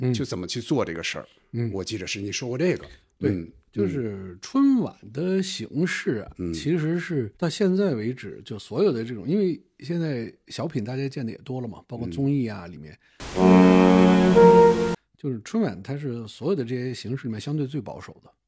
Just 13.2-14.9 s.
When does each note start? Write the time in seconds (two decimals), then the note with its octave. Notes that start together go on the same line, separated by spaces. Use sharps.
13.37 F#2 F#3 A3
14.34 F3 A#4